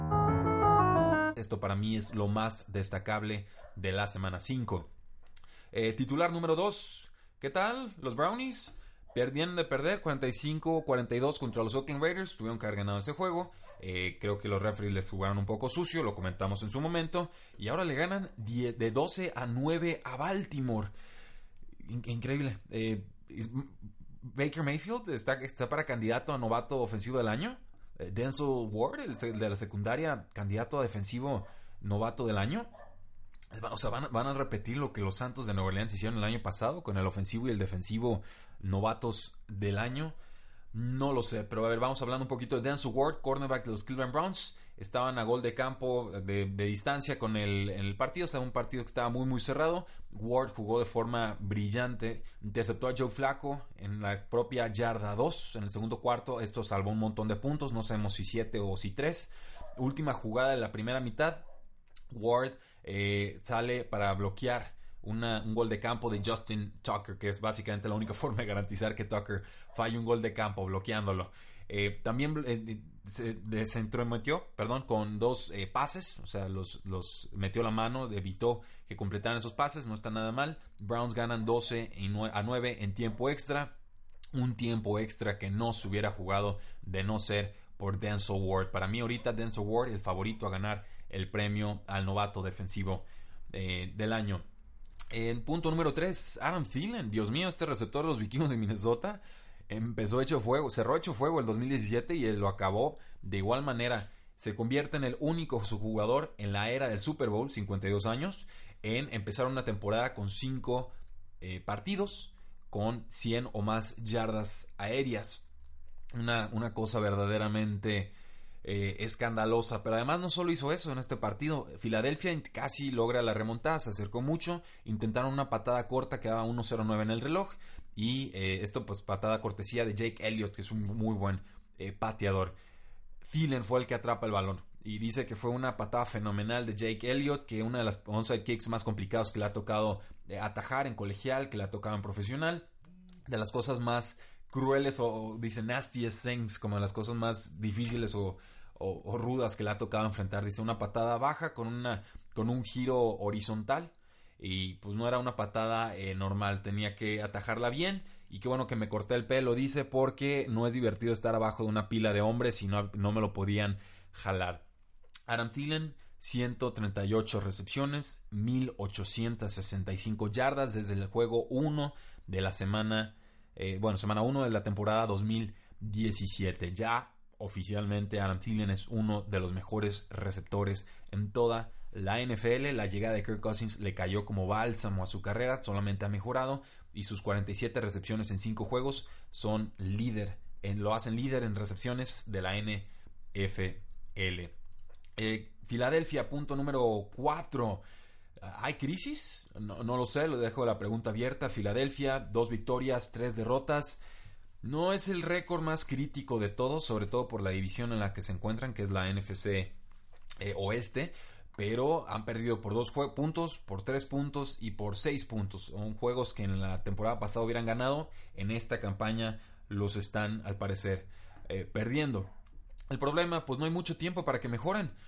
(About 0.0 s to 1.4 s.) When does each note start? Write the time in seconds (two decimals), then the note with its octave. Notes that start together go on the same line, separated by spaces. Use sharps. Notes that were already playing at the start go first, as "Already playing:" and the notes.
Already playing: D#2
0.11 G#1 G#4
0.27 F#2 A4
0.44 E3 A4
0.61 G#1 G#4
0.78 G#2 F#4
0.94 A1 E4
1.11 D#4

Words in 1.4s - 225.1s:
Esto para mí es lo más destacable de la semana 5. Eh, titular número 2. ¿Qué tal? Los Brownies vienen de perder 45-42 contra los Oakland Raiders. Tuvieron que haber ganado ese juego. Eh, creo que los referees les jugaron un poco sucio, lo comentamos en su momento. Y ahora le ganan de 12 a 9 a Baltimore. increíble. Eh, Baker Mayfield está, está, para candidato a novato ofensivo del año. Denzel Ward, el de la secundaria, candidato a defensivo novato del año. O sea, van, a repetir lo que los Santos de Nueva Orleans hicieron el año pasado con el ofensivo y el defensivo novatos del año. No lo sé, pero a ver, vamos hablando un poquito de Dan Ward, cornerback de los Cleveland Browns. Estaban a gol de campo de, distancia con el, el partido, o sea, un partido que estaba muy, muy cerrado. Ward jugó de forma brillante, interceptó a Joe Flaco en la propia yarda 2 en el segundo cuarto. Esto salvó un montón de puntos, no sabemos si 7 o si 3. Última jugada de la primera mitad, Ward eh, sale para bloquear un gol de campo de Justin Tucker, que es básicamente la única forma de garantizar que Tucker falle un gol de campo, bloqueándolo. Eh, también eh, se, se entrometió, perdón, con dos pases, o sea, los, los, metió la mano, evitó que completaran esos pases, no está nada mal. Browns ganan 12 a 9 en tiempo extra. un tiempo extra que no se hubiera jugado de no ser por Denzel Ward. Para mí ahorita Denzel Ward el favorito a ganar el premio al novato defensivo eh, del año. En punto número 3, Adam Thielen. Dios mío, este receptor de los vikingos de Minnesota empezó hecho fuego, cerró hecho fuego el 2017 y lo acabó de igual manera. Se convierte en el único jugador en la era del Super Bowl, 52 años, en empezar una temporada con 5 eh, partidos con 100 o más yardas aéreas. Una, una cosa verdaderamente eh, escandalosa. Pero además no solo hizo eso en este partido. Filadelfia casi logra la remontada, se acercó mucho. Intentaron una patada corta que daba 1-0-9 en el reloj. Y eh, esto, pues, patada cortesía de Jake Elliott, que es un muy buen eh, pateador. Thielen fue el que atrapa el balón. Y dice que fue una patada fenomenal de Jake Elliott, que una de las onside kicks más complicados que le ha tocado atajar en colegial, que le ha tocado en profesional. De las cosas más crueles o, dice nastiest things, como las cosas más difíciles o, rudas que le ha tocado enfrentar. Dice una patada baja con, una, con un giro horizontal y pues no era una patada eh, normal, tenía que atajarla bien y qué bueno que me corté el pelo, dice, porque no es divertido estar abajo de una pila de hombres y no, no me lo podían jalar. Adam Thielen, 138 recepciones, 1865 yardas desde el juego 1 de la semana eh, bueno, semana 1 de la temporada 2017. Ya oficialmente Adam Thielen es uno de los mejores receptores en toda la NFL. La llegada de Kirk Cousins le cayó como bálsamo a su carrera, solamente ha mejorado y sus 47 recepciones en 5 juegos son líder, en, lo hacen líder en recepciones de la NFL. Eh, Filadelfia, punto número 4. ¿Hay crisis? No, lo sé, lo dejo la pregunta abierta. Filadelfia, dos victorias, tres derrotas. No es el récord más crítico de todos, sobre todo por la división en la que se encuentran, que es la NFC eh, Oeste, pero han perdido por dos puntos, por tres puntos y por seis puntos. Son juegos que en la temporada pasada hubieran ganado, en esta campaña los están al parecer eh, perdiendo. El problema, pues no hay mucho tiempo para que mejoren.